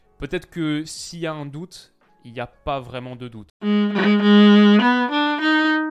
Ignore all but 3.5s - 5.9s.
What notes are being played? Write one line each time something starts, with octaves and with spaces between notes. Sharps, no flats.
G#3
G#3
G#3
B3
D4
D#4